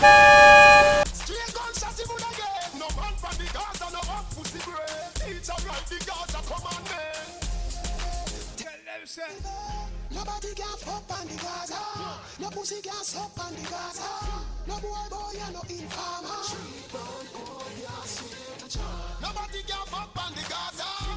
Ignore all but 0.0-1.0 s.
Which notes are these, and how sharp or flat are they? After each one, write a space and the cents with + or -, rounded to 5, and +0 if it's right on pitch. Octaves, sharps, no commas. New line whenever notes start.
D5 +0 G#5 -15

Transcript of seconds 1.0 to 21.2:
straight gunshots even again. No man from the Gaza, no up pussy brain. Teacher write the Gaza commandment. Tell them say. Nobody can fuck on the Gaza. No pussy can suck on the Gaza. No boy boy and no informer. Nobody can fuck on the Gaza.